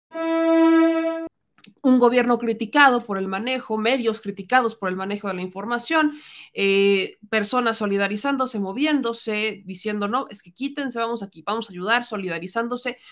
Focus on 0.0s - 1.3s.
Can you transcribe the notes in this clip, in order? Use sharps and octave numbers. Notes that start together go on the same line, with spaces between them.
E4